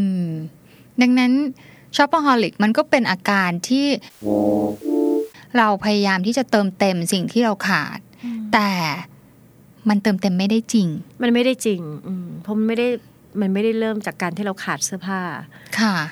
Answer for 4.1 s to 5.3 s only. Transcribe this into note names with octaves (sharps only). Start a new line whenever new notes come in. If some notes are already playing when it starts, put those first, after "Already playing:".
D2 G#2
D4 E4 F4 A4